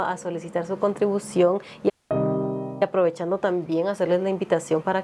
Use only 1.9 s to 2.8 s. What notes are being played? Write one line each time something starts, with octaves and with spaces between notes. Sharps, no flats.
C3 D#3 G3 D#5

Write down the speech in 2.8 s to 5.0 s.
aprovechando también hacerles la invitación para